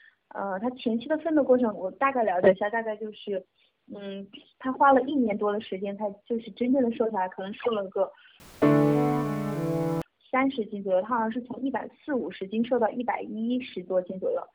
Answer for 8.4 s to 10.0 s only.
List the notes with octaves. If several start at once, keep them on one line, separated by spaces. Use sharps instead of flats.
D3 E3 A3 D4
B3
G#3
E3